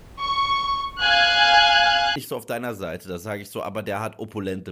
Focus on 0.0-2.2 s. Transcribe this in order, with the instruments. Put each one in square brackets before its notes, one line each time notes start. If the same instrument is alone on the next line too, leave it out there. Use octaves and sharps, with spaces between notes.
[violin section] C#6
F5 G#5 F#6 G#6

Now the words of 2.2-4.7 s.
ich so auf deiner Seite. Da sage ich so, aber der hat opulente